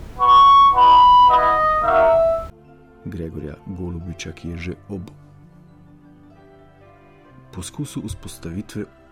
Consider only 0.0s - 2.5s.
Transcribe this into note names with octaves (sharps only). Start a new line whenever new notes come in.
B3 F#4 C#6
B3 D#4 F#4 B5
B3 E4 D#5
A#3 D#4 F#4 E5